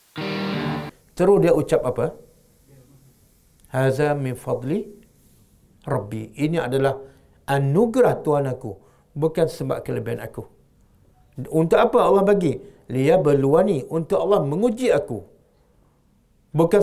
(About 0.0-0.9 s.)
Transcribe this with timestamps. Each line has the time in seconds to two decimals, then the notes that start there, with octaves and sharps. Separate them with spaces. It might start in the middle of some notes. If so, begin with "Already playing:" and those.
0.18 D#3 G3
0.52 D#2 D3